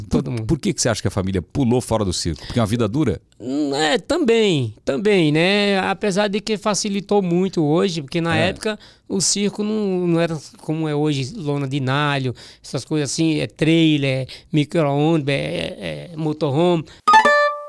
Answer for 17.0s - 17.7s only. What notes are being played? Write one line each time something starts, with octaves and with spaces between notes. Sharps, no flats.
D#6
A5
B5
D5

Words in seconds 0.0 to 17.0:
Todo mundo. Por que, que você acha que a família pulou fora do circo? Porque é uma vida dura? Hum, É, também, também, né? Apesar de que facilitou muito hoje, porque na É. época o circo não, não era como é hoje, lona de nalho, essas coisas assim, é trailer, é micro-ondas, é, é motorhome.